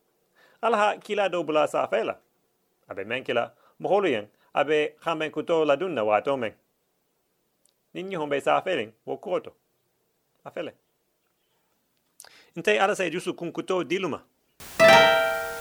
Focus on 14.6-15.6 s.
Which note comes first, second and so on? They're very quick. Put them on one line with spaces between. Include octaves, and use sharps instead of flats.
E5 A5 G5 A#4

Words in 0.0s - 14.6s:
alha kila do bula sa fela abe men kila moholo yen abe hamben kuto la dunna wato men. Ninni hombe sa felen wo koto a fele intei ala se jusu kun kuto diluma.